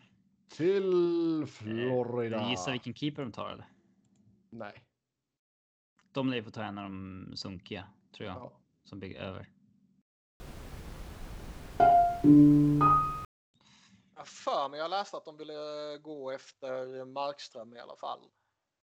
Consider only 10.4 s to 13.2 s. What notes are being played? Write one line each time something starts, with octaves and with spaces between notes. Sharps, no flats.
F5
D3
D#6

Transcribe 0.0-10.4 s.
till Florida. eh, Gissa vilken keeper de tar eller? Nej. De lär ju få ta en av de sunkiga, tror jag. Ja. Som bygger över.